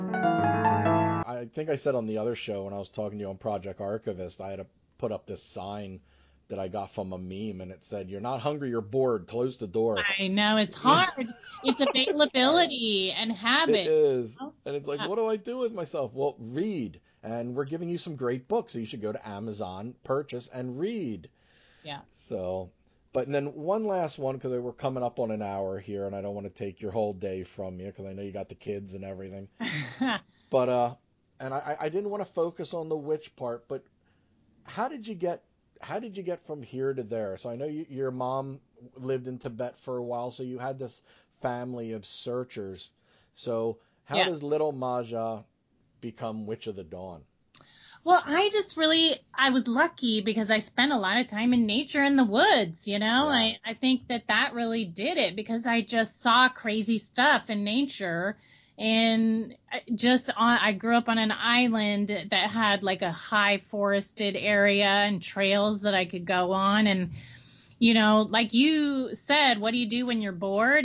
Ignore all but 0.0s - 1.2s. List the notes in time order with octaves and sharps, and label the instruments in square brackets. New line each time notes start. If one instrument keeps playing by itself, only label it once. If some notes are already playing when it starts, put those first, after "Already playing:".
Already playing: [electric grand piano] D#3 F#3
A3
F#5
E3 F5
G#2
G#5
A3
A5
G#2
E3 E5